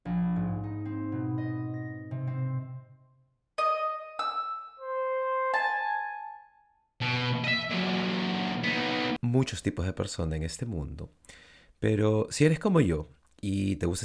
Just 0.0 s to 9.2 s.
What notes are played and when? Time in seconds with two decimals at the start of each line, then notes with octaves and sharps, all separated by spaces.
0.05 A#1
0.36 G#2
0.64 D#4
0.85 C4
1.12 B2
1.38 D#5
1.74 A#6
2.11 C3
2.27 C4
3.58 D#5
4.19 E6
4.80 C5
5.54 G#5 A5
7.01 B2
7.44 D#5 E5
7.70 A#2 F#3
8.63 B3 D#4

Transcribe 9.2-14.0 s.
muchos tipos de personas en este mundo, pero si eres como yo y te gusta